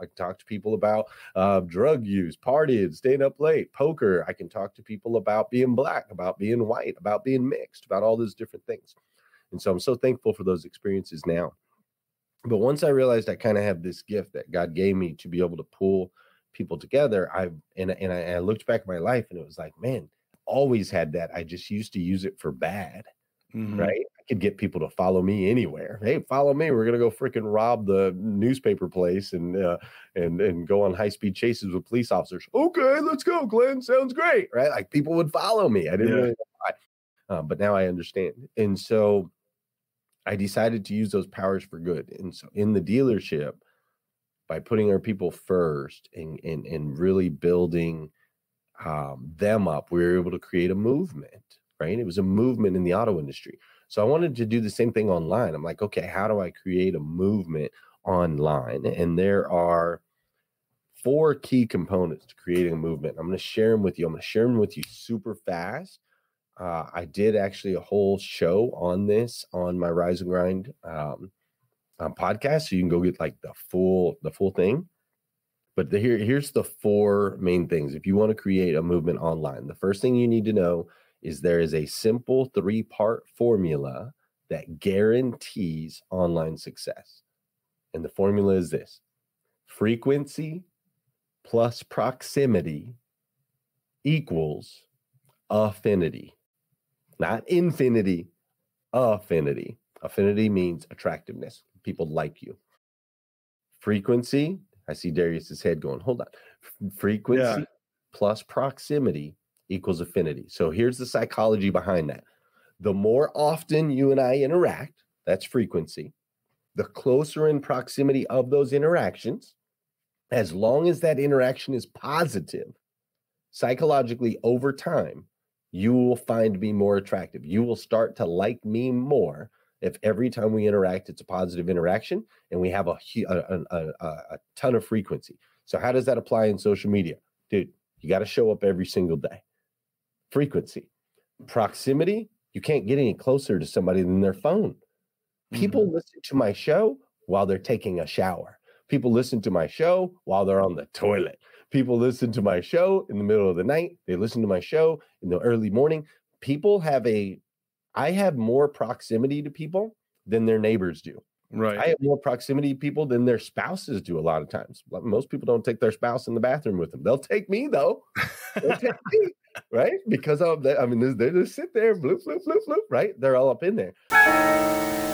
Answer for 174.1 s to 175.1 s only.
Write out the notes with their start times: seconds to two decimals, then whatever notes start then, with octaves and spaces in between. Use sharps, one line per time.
174.12 A4 F#5 G#5
174.26 A2 D#3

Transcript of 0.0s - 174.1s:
I can talk to people about uh, drug use, partying, staying up late, poker. I can talk to people about being black, about being white, about being mixed, about all those different things. And so I'm so thankful for those experiences now. But once I realized I kind of have this gift that God gave me to be able to pull people together, I and and I, I looked back at my life and it was like, man, always had that. I just used to use it for bad. Mm-hmm. Right. I could get people to follow me anywhere. Hey, follow me. We're gonna go freaking rob the newspaper place and uh, and and go on high speed chases with police officers. Okay, let's go, Glenn. Sounds great, right? Like people would follow me. I didn't yeah. really know why, uh, but now I understand. And so I decided to use those powers for good. And so in the dealership, by putting our people first and and, and really building um, them up, we were able to create a movement, right? It was a movement in the auto industry. So I wanted to do the same thing online. I'm like, okay, how do I create a movement online? And there are four key components to creating a movement. I'm going to share them with you. I'm going to share them with you super fast uh, I did actually a whole show on this on my Rise and Grind um, um, podcast, so you can go get like the full the full thing. But the, here here's the four main things. If you want to create a movement online, the first thing you need to know is there is a simple three part formula that guarantees online success, and the formula is this: frequency plus proximity equals affinity not infinity, affinity. Affinity means attractiveness. People like you. Frequency, I see Darius's head going, hold on. Frequency yeah. plus proximity equals affinity. So here's the psychology behind that. The more often you and I interact, that's frequency, the closer in proximity of those interactions, as long as that interaction is positive, psychologically over time, you will find me more attractive. You will start to like me more if every time we interact, it's a positive interaction and we have a, a, a, a ton of frequency. So, how does that apply in social media? Dude, you got to show up every single day. Frequency, proximity, you can't get any closer to somebody than their phone. People mm-hmm. listen to my show while they're taking a shower. People listen to my show while they're on the toilet. People listen to my show in the middle of the night. They listen to my show in the early morning. People have a, I have more proximity to people than their neighbors do. Right. I have more proximity people than their spouses do a lot of times. Most people don't take their spouse in the bathroom with them. They'll take me though. They'll take me, right? Because of that. I mean, they just sit there, bloop, bloop, bloop, bloop, right? They're all up in there.